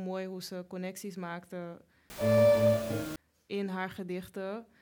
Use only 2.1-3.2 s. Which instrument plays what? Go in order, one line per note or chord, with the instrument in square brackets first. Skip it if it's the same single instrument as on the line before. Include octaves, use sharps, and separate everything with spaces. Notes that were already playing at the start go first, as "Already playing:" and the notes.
[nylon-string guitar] A2 [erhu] D5
[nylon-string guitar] A#3
A2
A2
D#3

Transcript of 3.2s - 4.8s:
in haar gedichten.